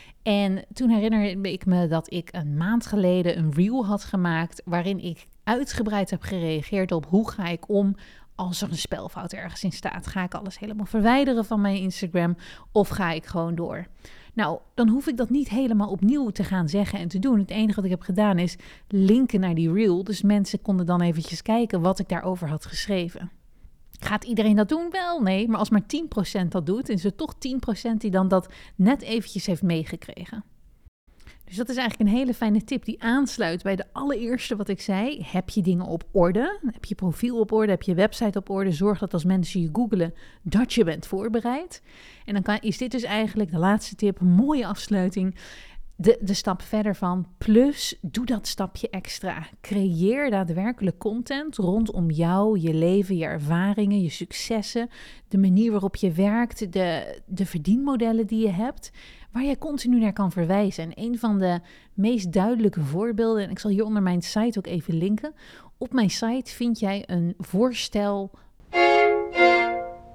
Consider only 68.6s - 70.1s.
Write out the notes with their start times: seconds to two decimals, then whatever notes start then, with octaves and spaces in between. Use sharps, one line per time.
68.73 F4 G#4 C#5 F5
69.34 A#3 F4 C5 F5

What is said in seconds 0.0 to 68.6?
En toen herinnerde ik me dat ik een maand geleden een reel had gemaakt waarin ik uitgebreid heb gereageerd op hoe ga ik om als er een spelfout ergens in staat. Ga ik alles helemaal verwijderen van mijn Instagram of ga ik gewoon door? Nou, dan hoef ik dat niet helemaal opnieuw te gaan zeggen en te doen. Het enige wat ik heb gedaan is linken naar die reel. Dus mensen konden dan eventjes kijken wat ik daarover had geschreven. Gaat iedereen dat doen? Wel, nee. Maar als maar 10% dat doet, is er toch 10% die dan dat net eventjes heeft meegekregen. Dus dat is eigenlijk een hele fijne tip die aansluit bij de allereerste wat ik zei. Heb je dingen op orde? Heb je profiel op orde? Heb je website op orde? Zorg dat als mensen je googelen dat je bent voorbereid. En dan kan, is dit dus eigenlijk de laatste tip, een mooie afsluiting. De, de stap verder van. Plus, doe dat stapje extra. Creëer daadwerkelijk content rondom jou, je leven, je ervaringen, je successen, de manier waarop je werkt, de, de verdienmodellen die je hebt waar je continu naar kan verwijzen. En een van de meest duidelijke voorbeelden, en ik zal hier onder mijn site ook even linken. Op mijn site vind jij een voorstel